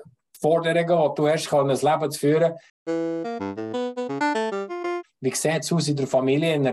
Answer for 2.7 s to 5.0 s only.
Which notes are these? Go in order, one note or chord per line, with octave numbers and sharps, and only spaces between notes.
E3
A#3
G2
A2
B3
B3
C#3
D4
A3
G3
F4
F4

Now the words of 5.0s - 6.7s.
Wie sieht es aus in der Familie?